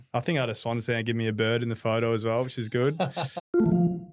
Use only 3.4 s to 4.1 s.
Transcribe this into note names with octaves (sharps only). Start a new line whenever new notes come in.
F4
A3
E3
F3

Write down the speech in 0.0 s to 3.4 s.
I think I had a Swan fan give me a bird in the photo as well, which is good.